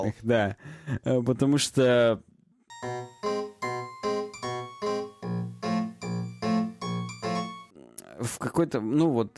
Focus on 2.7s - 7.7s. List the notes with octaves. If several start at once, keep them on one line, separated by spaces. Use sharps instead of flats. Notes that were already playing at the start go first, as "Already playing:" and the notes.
Already playing: A#5
B2
G#3 C4
B2 C6
G#3 C4
D6
B2 C#6
G#3 C4
A#1
A2 F3 A3
A#1 D6
A2 F3 A3
A#1 C#6
D6
A2 F3 A3
C#6